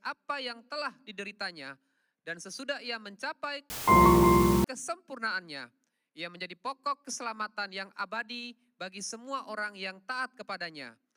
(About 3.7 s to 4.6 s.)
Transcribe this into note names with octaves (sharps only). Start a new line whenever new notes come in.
C2 A#2 F3 C6
C#6
C6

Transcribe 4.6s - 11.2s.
kesempurnaannya, ia menjadi pokok keselamatan yang abadi bagi semua orang yang taat kepadanya.